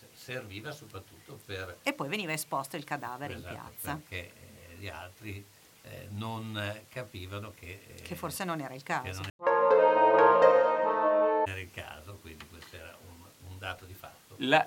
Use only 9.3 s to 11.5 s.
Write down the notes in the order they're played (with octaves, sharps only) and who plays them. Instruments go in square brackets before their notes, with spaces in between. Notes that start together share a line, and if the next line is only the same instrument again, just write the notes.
[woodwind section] F3
[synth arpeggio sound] A#4 C#5
[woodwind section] A#3
[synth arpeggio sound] A4 C5
[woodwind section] D#4
A2
F3
[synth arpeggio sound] A#4 C#5
[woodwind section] A#3
[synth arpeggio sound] C5 D#5
[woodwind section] D#4
D#3
A3
D#4
A4